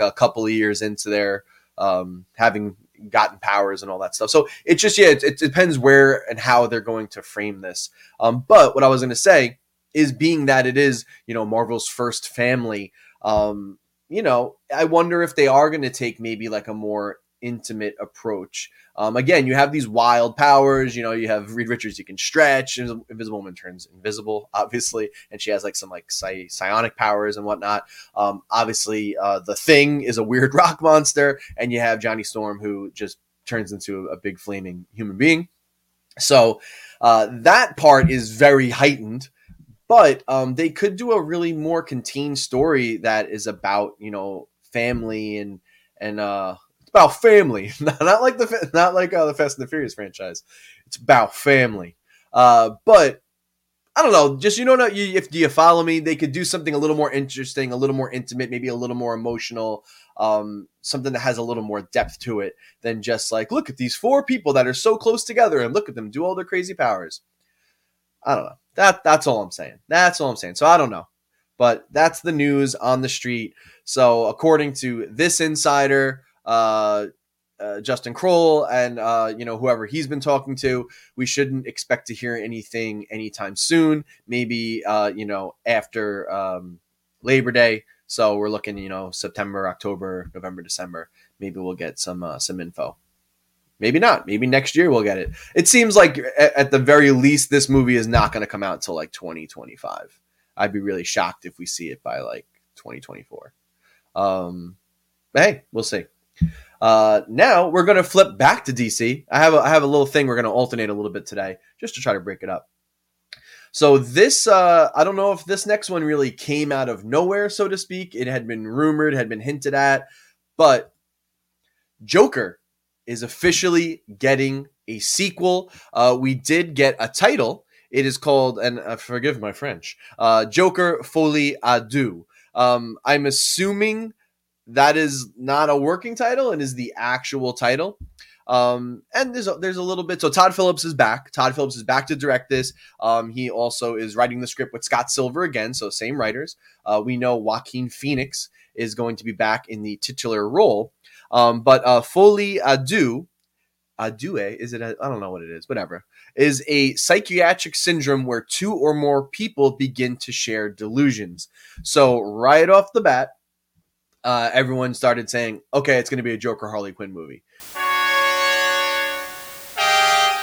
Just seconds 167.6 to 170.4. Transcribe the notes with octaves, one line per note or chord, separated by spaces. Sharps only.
D4 F#4 C#5
G4 G#4 D#5 F5 G5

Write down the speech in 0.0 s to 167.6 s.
a couple of years into their um, having gotten powers and all that stuff. So it just yeah, it, it depends where and how they're going to frame this. Um, but what I was going to say is being that it is you know Marvel's first family. Um, you know, I wonder if they are going to take maybe like a more intimate approach. Um, again, you have these wild powers. You know, you have Reed Richards. You can stretch. Invisible Woman turns invisible, obviously, and she has like some like psionic powers and whatnot. Um, obviously, uh, the Thing is a weird rock monster, and you have Johnny Storm who just turns into a, a big flaming human being. So uh, that part is very heightened but um, they could do a really more contained story that is about you know family and and uh, about family, not like the not like uh, the Fast and the Furious franchise. It's about family. Uh, but I don't know. Just you know, not you, if do you follow me, they could do something a little more interesting, a little more intimate, maybe a little more emotional, um, something that has a little more depth to it than just like look at these four people that are so close together and look at them do all their crazy powers. I don't know. That that's all I'm saying. That's all I'm saying. So I don't know, but that's the news on the street. So according to this insider, uh, uh, Justin Kroll and uh, you know whoever he's been talking to, we shouldn't expect to hear anything anytime soon. Maybe uh, you know after um, Labor Day. So we're looking, you know, September, October, November, December. Maybe we'll get some uh, some info. Maybe not. Maybe next year we'll get it. It seems like at, at the very least, this movie is not going to come out until like 2025. I'd be really shocked if we see it by like 2024. Um, hey, we'll see. Uh, now we're going to flip back to DC. I have a, I have a little thing we're going to alternate a little bit today just to try to break it up. So this, uh, I don't know if this next one really came out of nowhere, so to speak. It had been rumored, had been hinted at, but Joker is officially getting a sequel. Uh, we did get a title. It is called, and uh, forgive my French, uh, Joker Folie à Deux. Um, I'm assuming that is not a working title and is the actual title. Um, and there's a, there's a little bit. So Todd Phillips is back. Todd Phillips is back to direct this. Um, he also is writing the script with Scott Silver again, so same writers. Uh, we know Joaquin Phoenix is going to be back in the titular role. Um, but uh, Folie à Deux, Adue, is it? I don't know what it is. Whatever is a psychiatric syndrome where two or more people begin to share delusions. So right off the bat, uh, everyone started saying, "Okay, it's going to be a Joker Harley Quinn movie."